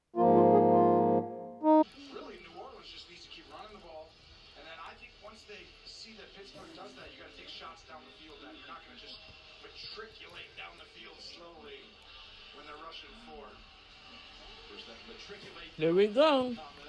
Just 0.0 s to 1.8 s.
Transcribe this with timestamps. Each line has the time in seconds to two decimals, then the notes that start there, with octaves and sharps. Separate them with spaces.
0.16 G#2 F3 A#3 F4
0.35 F4
0.53 G#4
0.71 F4
1.63 D#4